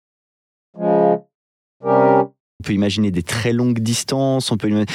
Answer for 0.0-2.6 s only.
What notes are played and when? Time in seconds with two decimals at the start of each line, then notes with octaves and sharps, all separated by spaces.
0.76 C#3 F3 G#3
1.83 C3 G3 C#4 G4 A#4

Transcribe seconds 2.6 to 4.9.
peut imaginer des très longues distances, on peut